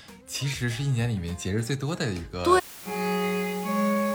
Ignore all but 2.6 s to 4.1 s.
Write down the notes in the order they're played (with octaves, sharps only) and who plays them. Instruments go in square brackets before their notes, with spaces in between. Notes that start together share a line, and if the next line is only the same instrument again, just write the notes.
[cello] F#3 G#4
G#3 C#5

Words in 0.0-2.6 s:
其实是一年里面节日最多的一个